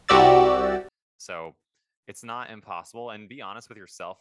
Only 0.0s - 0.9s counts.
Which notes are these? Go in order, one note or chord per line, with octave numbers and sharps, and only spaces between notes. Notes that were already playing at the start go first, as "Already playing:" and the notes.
C2 F#4 G4 D5 E6 A6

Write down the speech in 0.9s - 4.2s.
So it's not impossible, and be honest with yourself.